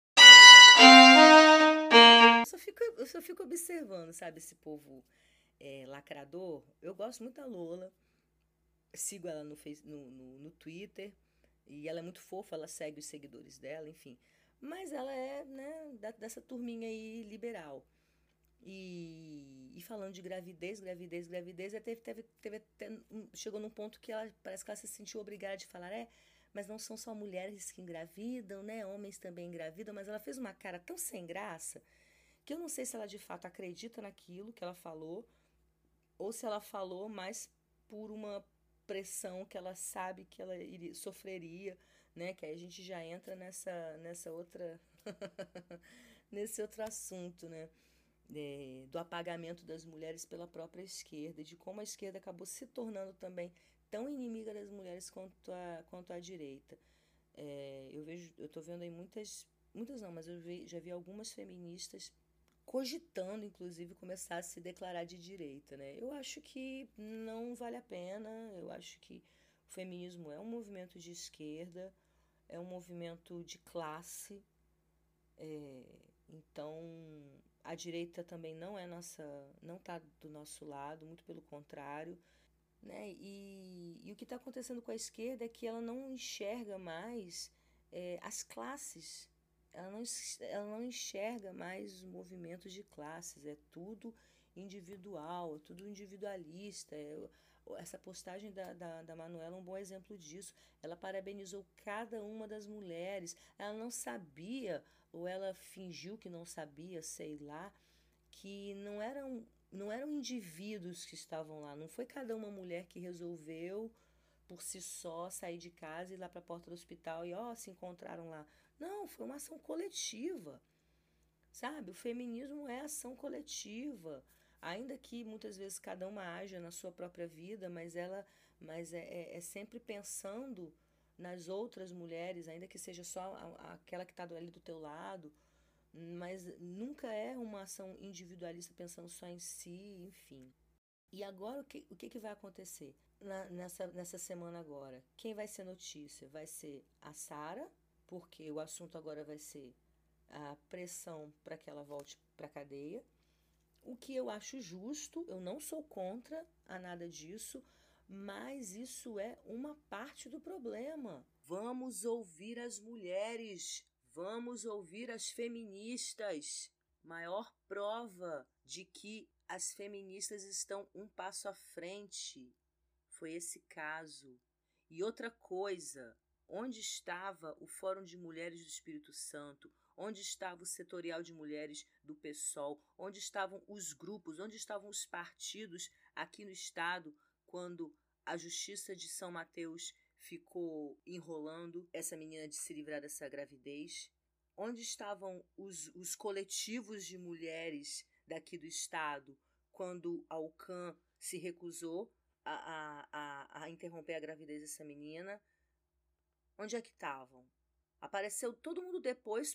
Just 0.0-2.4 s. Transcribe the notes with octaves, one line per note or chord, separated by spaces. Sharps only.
B5 F#6
C4 F5
D#4
A#3